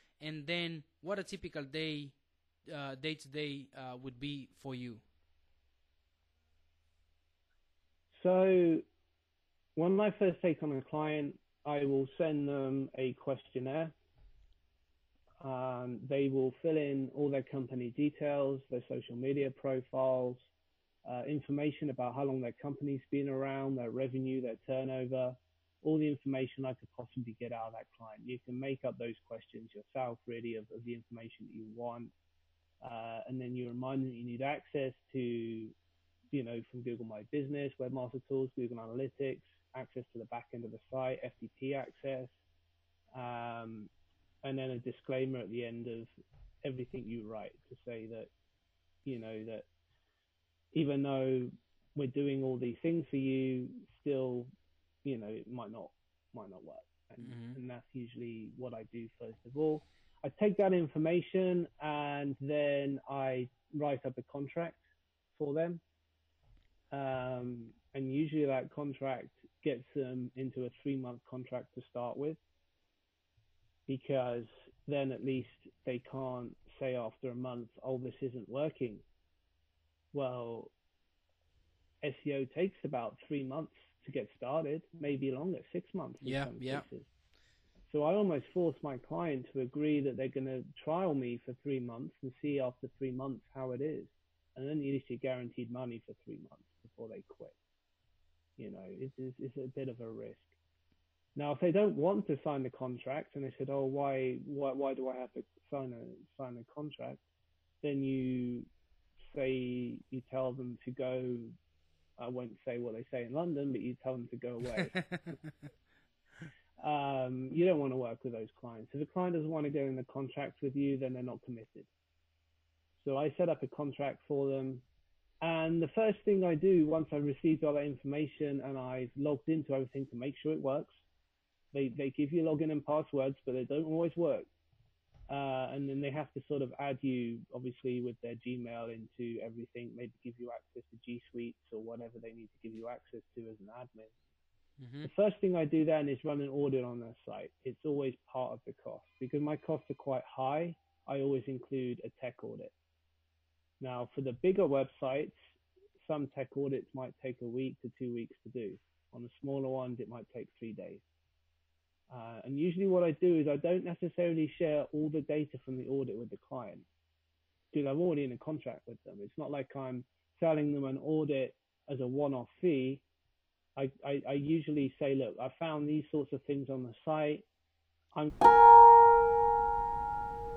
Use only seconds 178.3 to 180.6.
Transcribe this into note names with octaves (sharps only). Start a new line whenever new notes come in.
A#4 G#5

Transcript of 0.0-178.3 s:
and then what a typical day, day to day would be for you? So when I first take on a client, I will send them a questionnaire. Um, they will fill in all their company details, their social media profiles, uh, information about how long their company's been around, their revenue, their turnover, all the information I could possibly get out of that client. You can make up those questions yourself, really, of, of the information that you want. Uh, and then you remind them that you need access to, you know, from Google My Business, Webmaster Tools, Google Analytics, access to the back end of the site, FTP access, um, and then a disclaimer at the end of everything you write to say that, you know, that even though we're doing all these things for you, still, you know, it might not might not work. And, mm-hmm. and that's usually what I do first of all. I take that information and then I write up a contract for them. Um, and usually that contract gets them into a three month contract to start with because then at least they can't say after a month, oh, this isn't working. Well, SEO takes about three months to get started, maybe longer, six months. yeah, yeah. Cases. So I almost force my client to agree that they're going to trial me for three months and see after three months how it is. And then at least you're guaranteed money for three months before they quit. You know, it's, it's, it's a bit of a risk. Now, if they don't want to sign the contract and they said, "Oh, why, why, why do I have to sign a sign a contract?" Then you say you tell them to go. I won't say what they say in London, but you tell them to go away. um, you don't want to work with those clients. If a client doesn't want to go in the contract with you, then they're not committed. So I set up a contract for them. And the first thing I do once I've received all that information and I've logged into everything to make sure it works, they, they give you login and passwords, but they don't always work. Uh, and then they have to sort of add you, obviously, with their Gmail into everything, maybe give you access to G Suites or whatever they need to give you access to as an admin. Mm-hmm. The first thing I do then is run an audit on their site. It's always part of the cost because my costs are quite high. I always include a tech audit. Now, for the bigger websites, some tech audits might take a week to two weeks to do. On the smaller ones, it might take three days. Uh, and usually what I do is I don't necessarily share all the data from the audit with the client because I'm already in a contract with them. It's not like I'm selling them an audit as a one-off fee. I, I, I usually say, look, I found these sorts of things on the site. I'm